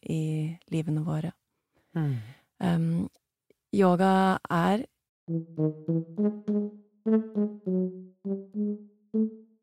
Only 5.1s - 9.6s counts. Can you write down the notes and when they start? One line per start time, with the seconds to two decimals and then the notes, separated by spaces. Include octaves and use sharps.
5.29 E3
5.58 D#3
5.88 E3
6.18 G#3
6.48 G#3
7.06 A3
7.36 G#3
7.66 F#3
8.25 G3
8.55 G#3
9.14 A3